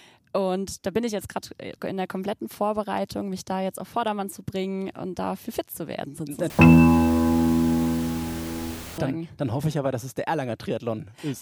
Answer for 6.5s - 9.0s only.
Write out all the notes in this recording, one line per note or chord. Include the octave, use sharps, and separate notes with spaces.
E2 E7